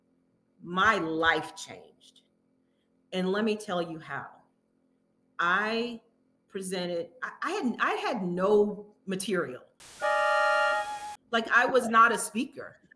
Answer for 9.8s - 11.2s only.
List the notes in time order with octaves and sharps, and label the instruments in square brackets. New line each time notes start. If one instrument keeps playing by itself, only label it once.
[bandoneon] D5 [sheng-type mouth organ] D#5 [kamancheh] G#5 [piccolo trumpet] F6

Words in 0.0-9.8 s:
my life changed. And let me tell you how. I presented, I, I had I had no material.